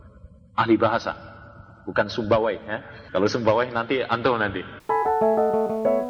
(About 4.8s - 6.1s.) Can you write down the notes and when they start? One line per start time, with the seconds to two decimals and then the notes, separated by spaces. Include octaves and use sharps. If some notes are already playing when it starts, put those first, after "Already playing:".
4.89 A4 G#5 B5
5.05 A4 F#5 A5
5.21 A3 E5 G#5
5.37 A4 D#5 F#5
5.53 A3
5.69 A3
5.85 B3 C#5 E5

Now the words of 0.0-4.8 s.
Ahli bahasa. Bukan Sumbawai ya. Kalau Sumbawai nanti antum nanti.